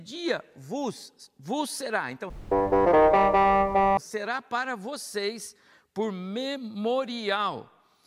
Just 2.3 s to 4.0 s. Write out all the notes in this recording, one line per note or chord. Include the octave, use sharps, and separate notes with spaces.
G2
G2
F3
D#3
G3
G3
G3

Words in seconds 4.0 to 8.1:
será para vocês por memorial,